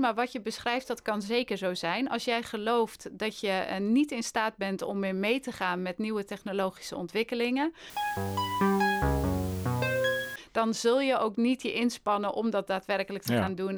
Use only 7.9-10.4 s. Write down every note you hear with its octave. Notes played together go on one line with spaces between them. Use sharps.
G#5
G2
B5
G3
G#5
C#2
F#2
B2
C5
G#6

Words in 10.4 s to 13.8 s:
dan zul je ook niet je inspannen om dat daadwerkelijk te ja. gaan doen.